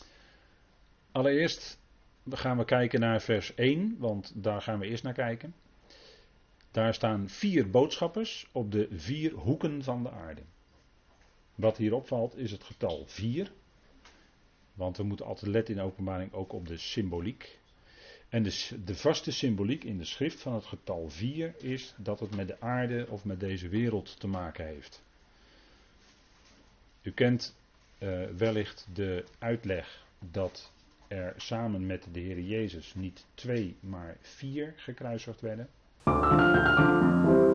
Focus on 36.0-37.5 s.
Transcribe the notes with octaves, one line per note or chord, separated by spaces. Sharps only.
D2 D6
E6
D3 F3
F6
D2 G6
F6
D3 F3 D6
F2
E3 G3 C4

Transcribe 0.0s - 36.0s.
Allereerst gaan we kijken naar vers 1, want daar gaan we eerst naar kijken. Daar staan vier boodschappers op de vier hoeken van de aarde. Wat hier opvalt is het getal 4. Want we moeten altijd letten in openbaring ook op de symboliek. En de, de, vaste symboliek in de schrift van het getal 4 is dat het met de aarde of met deze wereld te maken heeft. U kent uh, wellicht de uitleg dat er samen met de Heer Jezus niet twee, maar vier gekruisigd werden.